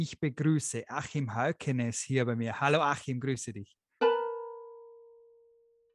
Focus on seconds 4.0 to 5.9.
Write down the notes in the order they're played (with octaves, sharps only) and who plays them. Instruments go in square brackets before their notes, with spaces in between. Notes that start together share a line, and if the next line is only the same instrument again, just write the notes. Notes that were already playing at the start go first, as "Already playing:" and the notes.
[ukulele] A#4 B4 A5 B5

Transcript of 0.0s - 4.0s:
Ich begrüße Achim Haukenes hier bei mir. Hallo Achim, grüße dich.